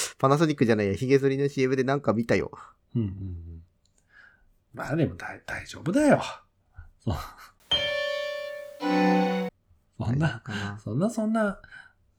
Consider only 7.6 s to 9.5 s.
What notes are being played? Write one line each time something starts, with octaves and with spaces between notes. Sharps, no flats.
C#5 D5 G7
F#3 C4 D4 B4 F#5